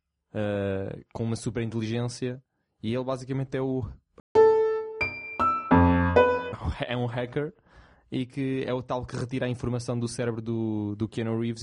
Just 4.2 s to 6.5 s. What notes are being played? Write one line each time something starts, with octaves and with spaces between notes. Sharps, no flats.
A4
D7
E6
F2
B4